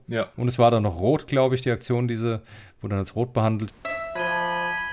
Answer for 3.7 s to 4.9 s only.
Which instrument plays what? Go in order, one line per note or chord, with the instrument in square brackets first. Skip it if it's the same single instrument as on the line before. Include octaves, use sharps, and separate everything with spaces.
[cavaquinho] E5
[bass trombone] F3 [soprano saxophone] B5 [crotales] G#6 D#7 G7